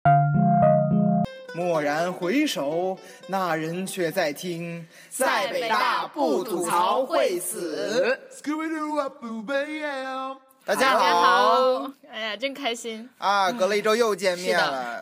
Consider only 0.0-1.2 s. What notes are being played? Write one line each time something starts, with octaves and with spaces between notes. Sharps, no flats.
D3 F5
F3 G#3
D3 D#5
F3 G#3